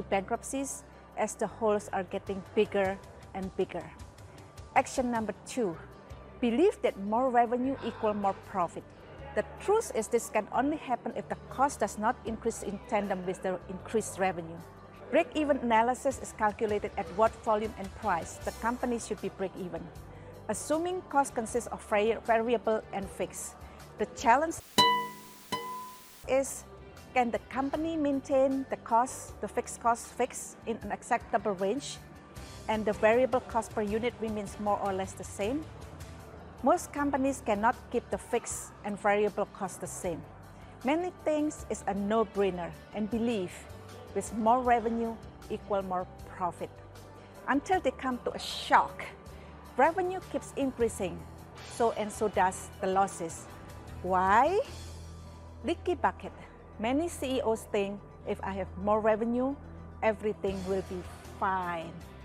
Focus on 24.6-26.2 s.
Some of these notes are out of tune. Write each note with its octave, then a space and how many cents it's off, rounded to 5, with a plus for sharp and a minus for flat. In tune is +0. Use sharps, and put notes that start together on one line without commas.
B5 +10
B5 +30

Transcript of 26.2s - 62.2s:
is, can the company maintain the cost, the fixed cost fixed in an acceptable range and the variable cost per unit remains more or less the same, most companies cannot keep the fixed and variable cost the same. Many things is a no-brainer and believe with more revenue equal more profit. Until they come to a shock, revenue keeps increasing, so and so does the losses. Why? Leaky bucket. Many CEOs think if I have more revenue, everything will be fine.